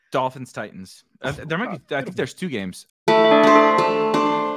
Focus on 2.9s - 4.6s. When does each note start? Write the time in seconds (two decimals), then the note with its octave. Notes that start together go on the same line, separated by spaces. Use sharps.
3.08 A3 E4 E5
3.25 E5
3.31 D4 D5
3.43 D4 C5
3.56 A4
3.78 A3
4.14 D4 C5